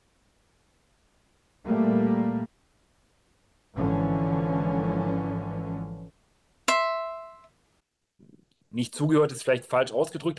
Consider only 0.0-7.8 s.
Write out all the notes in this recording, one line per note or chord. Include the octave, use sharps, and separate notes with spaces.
A#2 G3 A3 A#3
G#1 D3 E3 F3 C#4
E5 C6